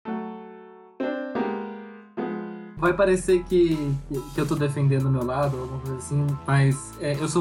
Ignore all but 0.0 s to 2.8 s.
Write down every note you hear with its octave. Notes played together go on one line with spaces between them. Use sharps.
F#3 A3
C4 D4
G#3 A#3 B3 G4
F3 G#3 B3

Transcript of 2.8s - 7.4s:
Vai parecer que, que eu tô defendendo o meu lado ou alguma coisa assim, mas é, eu sou